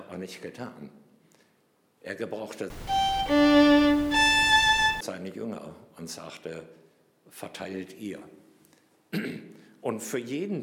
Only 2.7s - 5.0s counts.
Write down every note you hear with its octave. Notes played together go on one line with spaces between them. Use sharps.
G5
D4
A5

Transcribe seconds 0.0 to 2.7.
aber nicht getan. Er gebrauchte